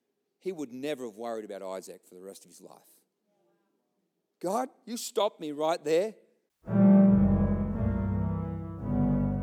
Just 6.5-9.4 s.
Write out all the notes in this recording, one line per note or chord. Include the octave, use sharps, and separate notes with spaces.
A#2 E3 F3 G3 A3
F#1 D2 E3 G#3
C2 G2 A#2 A3 A#3
E3
G1 C#3 B3